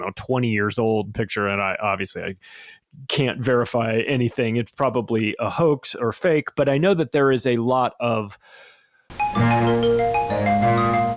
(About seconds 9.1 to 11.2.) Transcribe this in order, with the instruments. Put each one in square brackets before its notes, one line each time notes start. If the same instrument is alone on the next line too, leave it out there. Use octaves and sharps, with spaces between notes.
[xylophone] G#5
[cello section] A#2 [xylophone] D6
[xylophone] G#5
A#4
A#4
F5
G#5
[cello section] G#2 [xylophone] D5
[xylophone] F5
[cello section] A#2 [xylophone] F5
[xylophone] D#6
F5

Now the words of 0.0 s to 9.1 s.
know, twenty years old picture, and I obviously I can't verify anything. It's probably a hoax or fake, but I know that there is a lot of